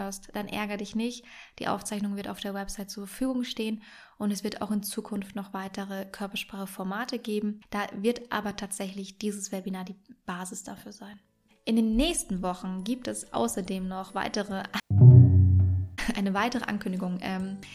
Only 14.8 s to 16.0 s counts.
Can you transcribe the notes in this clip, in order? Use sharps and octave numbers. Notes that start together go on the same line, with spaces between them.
G2
B2
F#2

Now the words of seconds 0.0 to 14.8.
hörst, dann ärger dich nicht. Die Aufzeichnung wird auf der Website zur Verfügung stehen und es wird auch in Zukunft noch weitere Körpersprache-Formate geben. Da wird aber tatsächlich dieses Webinar die Basis dafür sein. In den nächsten Wochen gibt es außerdem noch weitere,